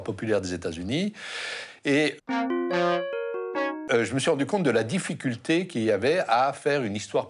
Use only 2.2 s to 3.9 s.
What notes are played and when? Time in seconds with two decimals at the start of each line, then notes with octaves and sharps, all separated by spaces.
2.29 A#3 C4
2.50 F4
2.71 F3 C#5
2.92 C#5
3.13 A#4
3.34 F#4
3.55 C#4 D#4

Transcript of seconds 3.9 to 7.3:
euh, je me suis rendu compte de la difficulté qu'il y avait à faire une histoire